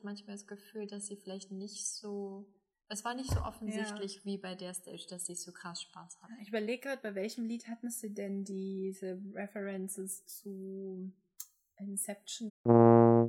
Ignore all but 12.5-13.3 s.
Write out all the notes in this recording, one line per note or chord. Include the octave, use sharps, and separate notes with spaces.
A#2